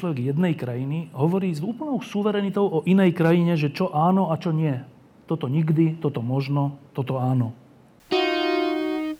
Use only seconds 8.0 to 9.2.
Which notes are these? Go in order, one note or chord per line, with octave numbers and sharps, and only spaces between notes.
D#4 F4 F#4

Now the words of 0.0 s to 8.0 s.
človek jednej krajiny hovorí s úplnou suverenitou o inej krajine, že čo áno a čo nie toto nikdy, toto možno, toto áno.